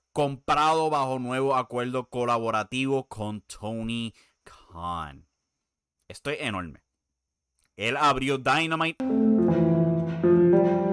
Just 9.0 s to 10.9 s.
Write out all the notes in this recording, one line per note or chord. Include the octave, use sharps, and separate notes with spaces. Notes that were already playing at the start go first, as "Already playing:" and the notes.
Already playing: C4
A3
F3
E3
F3
G3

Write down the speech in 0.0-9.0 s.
comprado bajo nuevo acuerdo colaborativo con Tony Khan. Esto es enorme. Él abrió Dynamite,